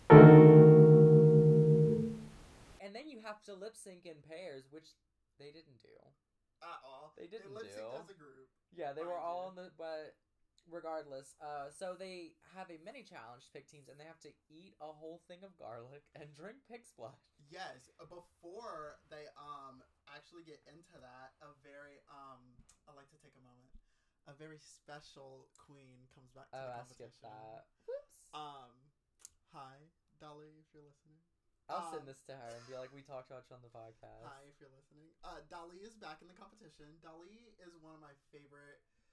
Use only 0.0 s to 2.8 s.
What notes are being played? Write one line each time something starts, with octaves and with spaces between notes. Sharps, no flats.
D3 D#3 A3 F#4 A4 A#4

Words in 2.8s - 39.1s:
and then you have to lip sync in pairs which they didn't do at all. They didn't lip synced do. as a group. yeah they were all on the but regardless uh so they have a mini challenge to pick teams and they have to eat a whole thing of garlic and drink pig's blood Yes, uh, before they um actually get into that, a very um I like to take a moment. A very special queen comes back to oh the i competition. skipped that whoops Um, hi, Dahli, if you're listening. I'll Um, send this to her and be like, we talked about you on the podcast. Hi, if you're listening. Uh, Dahli is back in the competition. Dali is one of my favorite